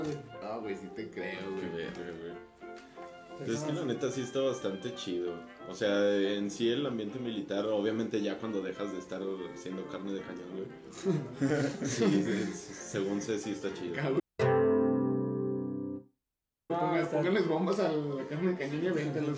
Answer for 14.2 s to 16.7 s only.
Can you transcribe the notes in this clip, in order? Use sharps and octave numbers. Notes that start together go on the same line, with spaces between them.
G2 C3 A3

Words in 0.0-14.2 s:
güey. No, güey, sí te creo, Qué güey. verga, güey. Es que la neta sí está bastante chido. O sea, en sí el ambiente militar, obviamente ya cuando dejas de estar siendo carne de cañón, güey. Sí, sí, según sé, sí está chido. Cabrón,